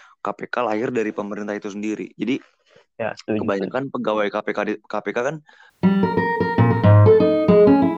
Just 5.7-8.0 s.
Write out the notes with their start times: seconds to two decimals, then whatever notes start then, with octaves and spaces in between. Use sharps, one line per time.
5.83 G3
6.03 A#4
6.17 A#4
6.40 A#4
6.58 A#2
6.70 A#4
6.83 G#2
7.06 A4
7.20 D#4
7.48 G#3
7.67 C#4
7.82 E4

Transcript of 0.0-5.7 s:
KPK lahir dari pemerintah itu sendiri. Jadi ya, kebanyakan pegawai KPK KPK kan